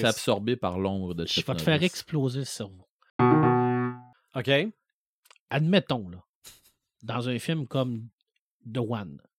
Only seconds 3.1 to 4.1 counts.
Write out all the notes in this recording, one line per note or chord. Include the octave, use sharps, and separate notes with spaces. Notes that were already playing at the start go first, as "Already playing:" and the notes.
B2
D#3
B2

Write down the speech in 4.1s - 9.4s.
OK? Admettons, là, dans un film comme The One,